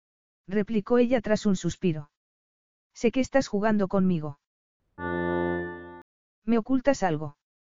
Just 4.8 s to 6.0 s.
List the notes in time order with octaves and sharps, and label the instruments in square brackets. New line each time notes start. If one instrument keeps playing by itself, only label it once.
[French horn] F2 [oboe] D4